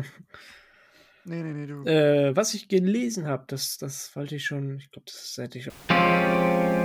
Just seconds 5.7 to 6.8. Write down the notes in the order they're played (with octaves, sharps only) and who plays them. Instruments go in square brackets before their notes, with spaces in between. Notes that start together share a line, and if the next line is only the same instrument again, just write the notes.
[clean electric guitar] F3 G#3 C4 C#4 F4 G4